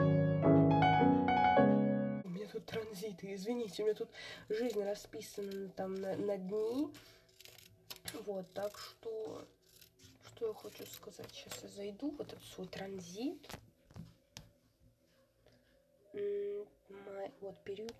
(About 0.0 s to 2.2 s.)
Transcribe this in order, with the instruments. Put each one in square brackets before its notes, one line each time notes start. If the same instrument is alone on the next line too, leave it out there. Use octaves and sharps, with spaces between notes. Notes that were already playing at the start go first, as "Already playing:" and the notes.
Already playing: [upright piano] G#1 F#2 F#3 C#4 [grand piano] C#5
[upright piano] G#1 F#2 E3 C#4 G#4 [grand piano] E5
[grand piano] G#5
F#5
G#5
[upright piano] F#2 F#3 B3
[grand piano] F#5
G#5
F#5
[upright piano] C#3 G#3 B3 [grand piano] C#5